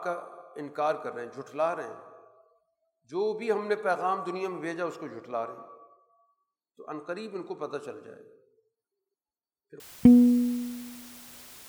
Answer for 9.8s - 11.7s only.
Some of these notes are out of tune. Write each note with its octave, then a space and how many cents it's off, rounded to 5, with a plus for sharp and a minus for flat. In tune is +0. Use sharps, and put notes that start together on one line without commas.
B3 -25